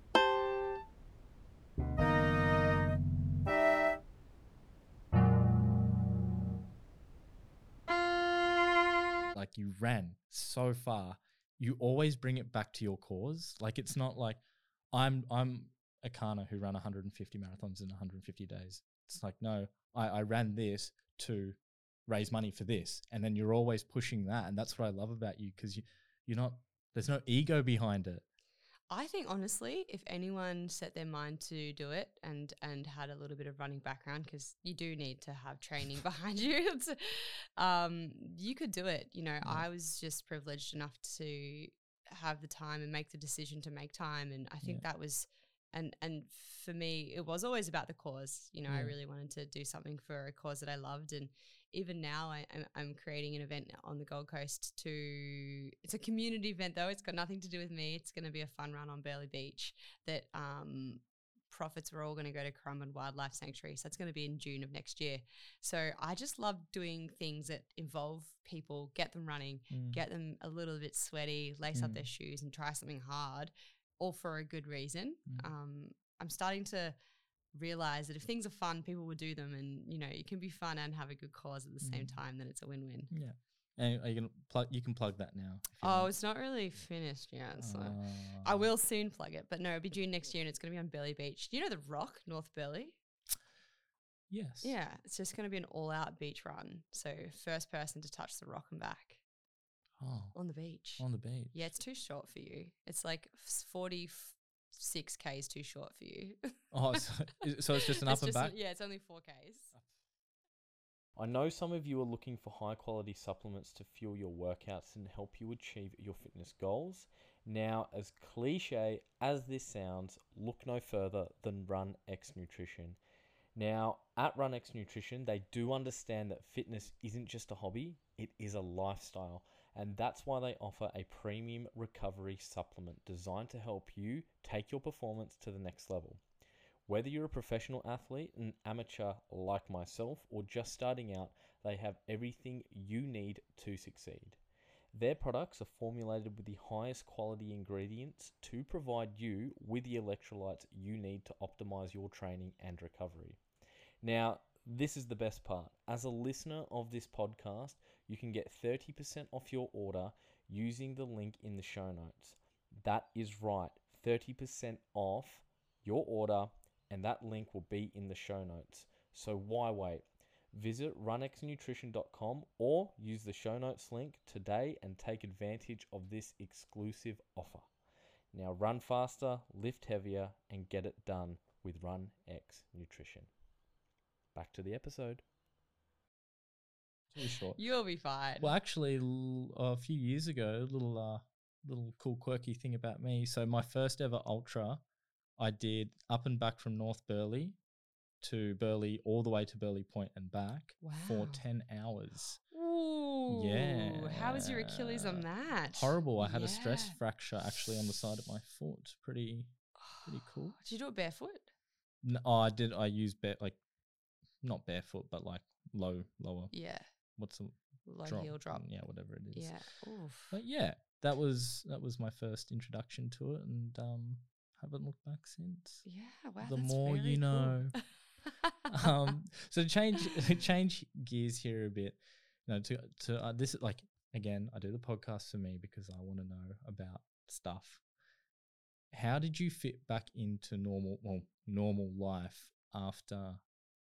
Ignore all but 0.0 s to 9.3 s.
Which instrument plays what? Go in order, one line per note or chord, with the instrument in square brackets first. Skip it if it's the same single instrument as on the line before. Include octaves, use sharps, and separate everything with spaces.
[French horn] G4 [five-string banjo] C5 [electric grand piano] A5
[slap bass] D2 B2
[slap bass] F#1 D#3 B3 [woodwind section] A#3 D#4 D#5
[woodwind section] G3 D#4 E5
[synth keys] F2 A#2 D3 F#3 G#3
[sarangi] F4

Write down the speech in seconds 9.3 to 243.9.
Like, you ran so far. You always bring it back to your cause. Like, it's not like I'm I'm Erchana who ran 150 marathons in 150 days. It's like no, I, I ran this to raise money for this, and then you're always pushing that, and that's what I love about you because you you're not there's no ego behind it. I think honestly, if anyone set their mind to do it and and had a little bit of running background, because you do need to have training behind you, um, you could do it. You know, I was just privileged enough to have the time and make the decision to make time, and I think that was and and for me, it was always about the cause. You know, I really wanted to do something for a cause that I loved, and even now, I, I'm, I'm creating an event on the Gold Coast. To it's a community event though; it's got nothing to do with me. It's going to be a fun run on Burleigh Beach that um, profits are all going to go to Currumbin Wildlife Sanctuary. So it's going to be in June of next year. So I just love doing things that involve people, get them running, Mm. get them a little bit sweaty, lace up Mm. their shoes, and try something hard, all for a good reason. Mm. Um, I'm starting to realize that if things are fun, people will do them, and you know, it can be fun and have a good cause at the same Mm. time. Then it's a win-win. Yeah. And are you gonna plug? You can plug that now. Oh, it's not really finished yet, so. I Ah. will soon plug it, but no, it'll be June next year and it's going to be on Burleigh Beach. Do you know the Rock, North Burleigh? Yes. Yeah, it's just going to be an all out beach run. So, first person to touch the rock and back Oh, on the beach. on the beach. yeah, it's too short for you. It's like 46 Ks too short for you. Oh, so, so it's just an up It's and just- back. Yeah, it's only 4 Ks. I know some of you are looking for high quality supplements to fuel your workouts and help you achieve your fitness goals. Now, as cliche as this sounds, look no further than Run X Nutrition. Now, at Run X Nutrition, they do understand that fitness isn't just a hobby, it is a lifestyle. And that's why they offer a premium recovery supplement designed to help you take your performance to the next level. Whether you're a professional athlete, an amateur like myself, or just starting out, they have everything you need to succeed. Their products are formulated with the highest quality ingredients to provide you with the electrolytes you need to optimize your training and recovery. Now, this is the best part. As a listener of this podcast, you can get 30% off your order using the link in the show notes. That is right, 30% off your order, and that link will be in the show notes. So why wait? Visit runxnutrition.com or use the show notes link today and take advantage of this exclusive offer. Now run faster, lift heavier, and get it done with Run X Nutrition. Back to the episode. Too short. You'll be fine. Well, actually, a few years ago, a little uh, little cool quirky thing about me. So my first ever ultra, I did up and back from North Burleigh to Burleigh all the way to Burleigh Point and back for ten hours. Ooh. Yeah. How was your Achilles on that? Horrible. I had a stress fracture actually on the side of my foot. Pretty. pretty cool. Did you do it barefoot? No, oh, I did. I used bare like, not barefoot, but like low, lower. Yeah. What's the Low drop? heel drop. Yeah, whatever it is. Yeah. Oof. But yeah, that was that was my first introduction to it, and um, haven't looked back since. Yeah. Wow. the more you very cool. know. um, so to change change gears here a bit, you know, to to uh, this is like again, I do the podcast for me because I want to know about stuff. How did you fit back into normal well normal life after